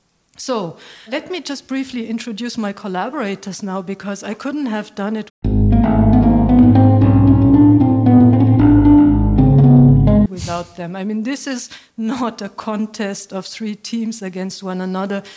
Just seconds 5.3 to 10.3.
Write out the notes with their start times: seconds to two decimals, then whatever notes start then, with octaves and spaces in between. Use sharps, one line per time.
5.44 G#1
5.72 A#3
5.83 G#1 A3
6.13 B3
6.22 G#2 A#3
6.49 B3
6.63 G#2
6.75 C4
7.01 B1 C#4
7.27 C#4
7.42 A2
7.54 D4
7.80 A2 C4
8.06 B3
8.20 A2
8.33 C4
8.40 C#4
8.47 C4
8.59 G#1 D4
8.85 D4
8.98 G#1
9.38 C#3 C4
9.58 A#3
9.64 B3
9.76 G#1
10.07 G#3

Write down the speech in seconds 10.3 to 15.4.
without them. I mean, this is not a contest of three teams against one another.